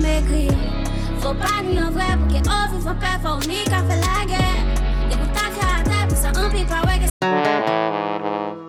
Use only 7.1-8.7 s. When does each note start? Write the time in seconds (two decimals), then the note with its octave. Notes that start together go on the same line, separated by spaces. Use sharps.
7.22 F#3
7.30 D3
7.45 G#3
7.59 A2
7.67 E3
7.90 G#2
8.19 G#2